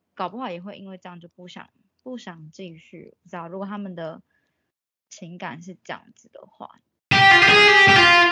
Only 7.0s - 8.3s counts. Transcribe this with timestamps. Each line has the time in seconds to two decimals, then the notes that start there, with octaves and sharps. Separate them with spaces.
7.13 G4
7.31 F4
7.42 G4
7.49 G#4
7.68 G4
7.88 G4
7.96 F4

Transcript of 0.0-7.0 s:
搞不好也会因为这样就不想不想继续。知道如果他们的情感是这样子的话，